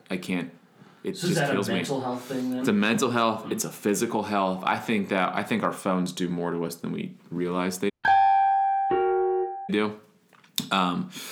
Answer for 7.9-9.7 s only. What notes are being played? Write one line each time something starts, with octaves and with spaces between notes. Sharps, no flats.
G5 A5 G6 G#6
F#4 A#4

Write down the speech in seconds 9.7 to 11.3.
do. Um,